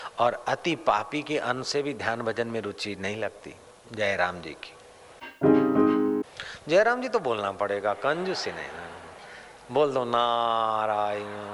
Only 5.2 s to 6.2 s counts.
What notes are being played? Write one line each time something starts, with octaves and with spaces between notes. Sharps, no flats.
C#3 G3 C4 D#4 G#4
G#3 C4 D#4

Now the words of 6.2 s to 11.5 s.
जयराम जी तो बोलना पड़ेगा, कंजूसी नहीं बोल दो, नारायण